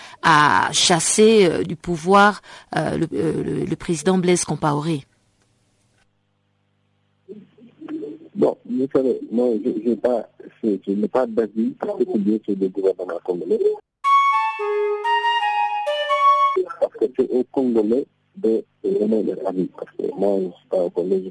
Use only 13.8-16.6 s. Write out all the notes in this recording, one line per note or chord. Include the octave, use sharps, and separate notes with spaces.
C#6
A5
G#4
A#5
A#5
G#5
D5
C#6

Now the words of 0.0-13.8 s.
a chassé euh, du pouvoir le, président Blaise Compaoré? Bon, vous savez, moi, je n'ai pas, je pas d'avis particulier sur le gouvernement congolais,